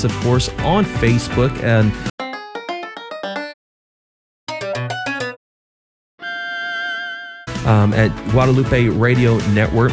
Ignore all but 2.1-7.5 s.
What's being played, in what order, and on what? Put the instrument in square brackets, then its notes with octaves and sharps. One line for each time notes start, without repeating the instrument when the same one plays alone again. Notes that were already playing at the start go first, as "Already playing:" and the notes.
[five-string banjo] C4
G#4
A#4
F4
A4
A#4
D#5
G3
D4
[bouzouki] D#4
G3
B2
F#5
C#4
B3
[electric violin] F5 G6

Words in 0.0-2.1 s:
of course, on Facebook and